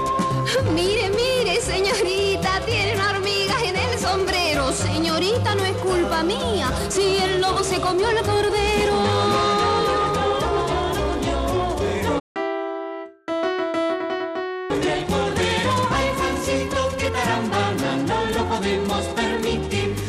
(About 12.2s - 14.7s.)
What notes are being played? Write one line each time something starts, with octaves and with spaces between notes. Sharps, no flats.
E4 G4
E4
F#4
E4
E4
F#4
E4
F#4
E4
F#4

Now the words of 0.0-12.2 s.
Mire, mire, señorita, tiene una hormiga en el sombrero. Señorita, no es culpa mía si el lobo se comió el cordero.